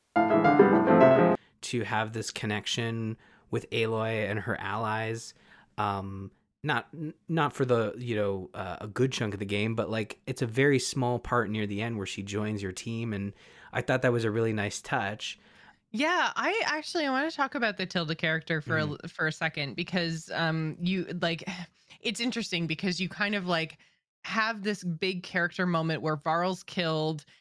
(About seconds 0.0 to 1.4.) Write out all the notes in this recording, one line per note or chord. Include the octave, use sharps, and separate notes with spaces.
A2 F5
E3 G#3 E5
D3 F5
G3 B3
A2
F3 A3 C4
C3 E5
E5
F3 G#3